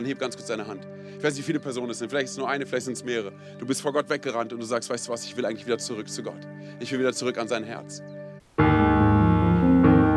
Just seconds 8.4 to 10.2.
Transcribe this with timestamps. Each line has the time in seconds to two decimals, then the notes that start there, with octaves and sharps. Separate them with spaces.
8.58 D#2 G#2 D#3
8.79 G#3
9.01 G#2
9.21 F3
9.42 F3
9.63 C4
9.83 D#2 G#2 D#3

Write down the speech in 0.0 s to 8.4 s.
Dann heb ganz kurz deine Hand. Ich weiß nicht, wie viele Personen es sind. Vielleicht ist es nur eine, vielleicht sind es mehrere. Du bist vor Gott weggerannt und du sagst, weißt du was, ich will eigentlich wieder zurück zu Gott. Ich will wieder zurück an sein Herz.